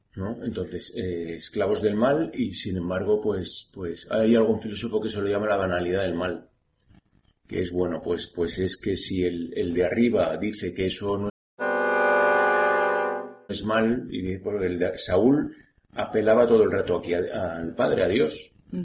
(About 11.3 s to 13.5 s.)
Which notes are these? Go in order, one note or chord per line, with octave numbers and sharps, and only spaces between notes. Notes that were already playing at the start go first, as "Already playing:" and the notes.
B2 G3 B3 C4 G#4 D5